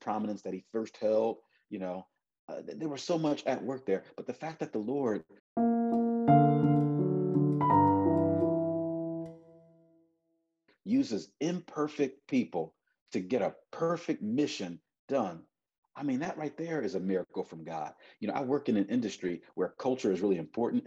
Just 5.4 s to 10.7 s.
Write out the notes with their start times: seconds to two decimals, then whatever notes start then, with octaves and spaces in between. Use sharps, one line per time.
5.57 A#3
5.92 A#3
6.28 D3 F5
6.63 D3
6.99 F#3
7.35 D3
7.61 B5
7.70 G2 A#5
8.05 E3
8.41 E3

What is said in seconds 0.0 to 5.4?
prominence that he first held you know uh, there was so much at work there but the fact that the lord